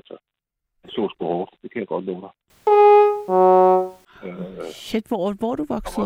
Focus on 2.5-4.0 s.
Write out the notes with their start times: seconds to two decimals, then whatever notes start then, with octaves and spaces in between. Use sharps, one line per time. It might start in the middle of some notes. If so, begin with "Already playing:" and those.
2.67 G#4
3.29 F#3